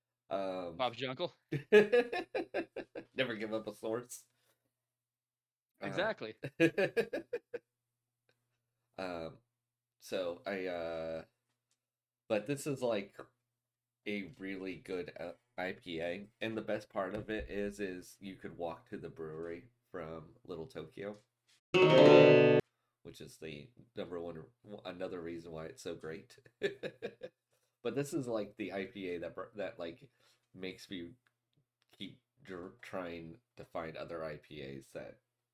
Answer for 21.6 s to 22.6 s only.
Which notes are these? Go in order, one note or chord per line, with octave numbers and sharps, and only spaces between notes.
F#3
D#3
C3
D3
B2